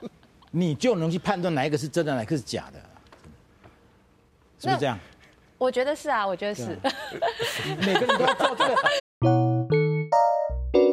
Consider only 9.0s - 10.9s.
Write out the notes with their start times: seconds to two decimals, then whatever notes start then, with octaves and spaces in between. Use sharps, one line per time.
9.22 B2 E4 C#5 F#5
9.70 D#3 A4 C#7
10.12 D5 D#5 F5 A#5
10.50 B1
10.74 C#4 D4 F#4 A#4 B4 D5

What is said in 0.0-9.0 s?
你就能去判断哪一个是真的，哪一个是假的，是不是这样？我觉得是啊，我觉得是。每个人都要做这个，